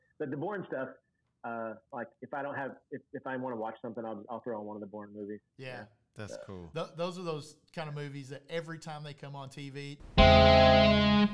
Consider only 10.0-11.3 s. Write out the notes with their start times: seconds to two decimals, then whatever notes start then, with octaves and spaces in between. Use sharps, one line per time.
10.18 E2 C#3 G#3 C4 E5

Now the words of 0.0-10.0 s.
but the Bourne stuff, uh, like if I don't have, if, if I want to watch something, I'll I'll throw on one of the Bourne movies. Yeah. That's cool. Th- those are those kind of movies that every time they come on TV, it